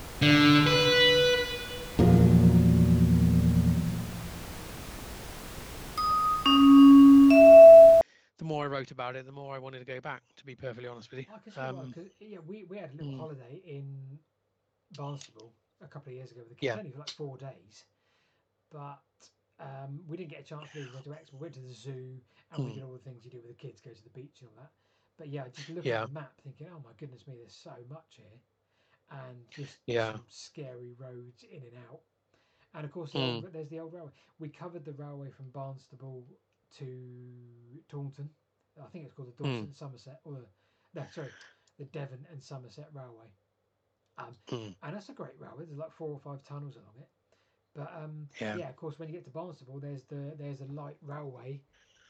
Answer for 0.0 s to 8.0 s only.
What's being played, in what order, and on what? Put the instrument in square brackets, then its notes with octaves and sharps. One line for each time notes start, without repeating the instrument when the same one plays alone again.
[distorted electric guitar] D3
B4
[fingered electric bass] E2 A#2 F3 F#3
[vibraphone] D#6
C#4
E5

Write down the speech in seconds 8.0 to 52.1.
the more I wrote about it, the more I wanted to go back. To be perfectly honest with you, I can see why, um, yeah, we, we had a little mm. holiday in Barnstaple a couple of years ago with the kids, Yeah. only for like four days. But um, we didn't get a chance to. We went to Expo, we went to the zoo, and we Mm. did all the things you do with the kids, go to the beach and all that. But yeah, just looking Yeah. at the map, thinking, oh my goodness me, there's so much here. And just Yeah. some scary roads in and out. And of course, Mm. there's the old railway. We covered the railway from Barnstaple to Taunton. I think it's called the. Dorset Somerset, or the, no, sorry, the Devon and Somerset Railway. Um, Mm. and that's a great railway. There's like four or five tunnels along it. But um, Yeah. yeah. of course, when you get to Barnstaple, there's the there's a light railway,